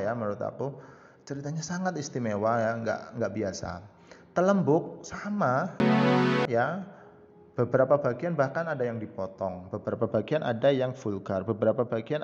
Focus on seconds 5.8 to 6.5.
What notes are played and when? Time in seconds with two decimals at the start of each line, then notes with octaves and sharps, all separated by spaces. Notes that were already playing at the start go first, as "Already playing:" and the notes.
Already playing: C#3 F#3 A3 B3
5.94 B3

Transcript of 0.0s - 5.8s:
ya menurut aku. Ceritanya sangat istimewa ya nggak nggak biasa. Telembuk sama